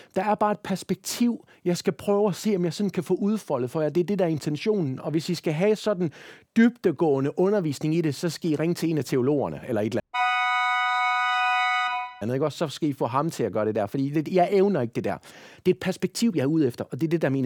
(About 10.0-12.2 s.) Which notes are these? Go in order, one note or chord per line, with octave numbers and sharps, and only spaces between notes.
F#5 B5 D#6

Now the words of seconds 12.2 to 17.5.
andet. Ikke? Også så skal I få ham til at gøre det der, fordi det, jeg evner ikke det der. Det er et perspektiv, jeg er ude efter, og det er det, der er min